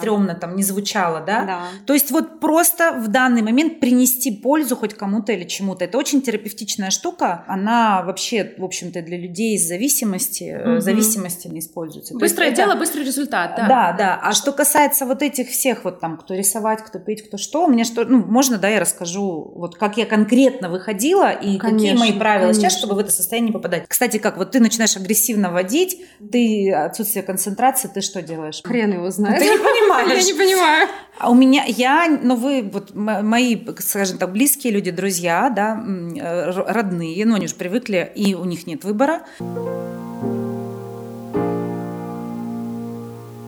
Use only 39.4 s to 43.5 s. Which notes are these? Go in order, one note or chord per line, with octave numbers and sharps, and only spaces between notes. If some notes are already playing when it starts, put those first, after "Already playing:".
Already playing: A#2 F3 A#3
A#4
C5
A#2 G3 A#3
A#2 F3 A#3 D4 G#4